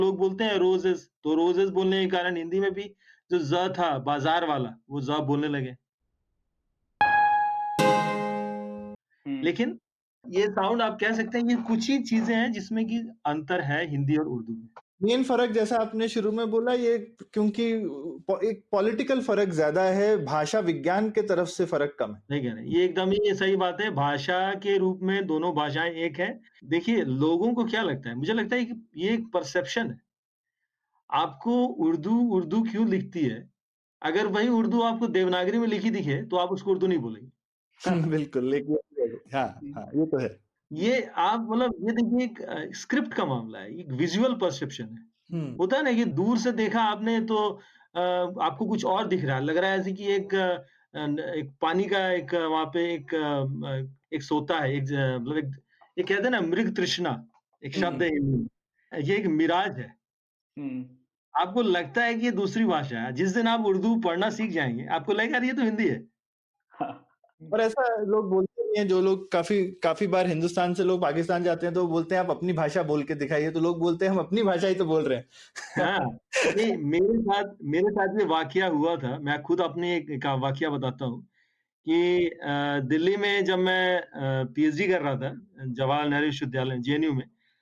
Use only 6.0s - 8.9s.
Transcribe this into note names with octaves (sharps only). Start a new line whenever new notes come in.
G#5
G#3 C5